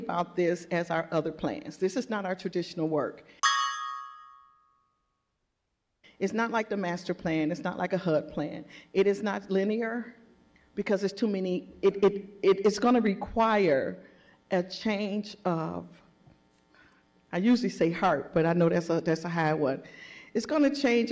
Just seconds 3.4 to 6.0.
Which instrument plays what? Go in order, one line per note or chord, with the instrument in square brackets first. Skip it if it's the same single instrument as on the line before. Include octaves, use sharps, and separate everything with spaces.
[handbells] C#6 D#6 E6 G#6 A#6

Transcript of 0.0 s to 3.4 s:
about this as our other plans, this is not our traditional work.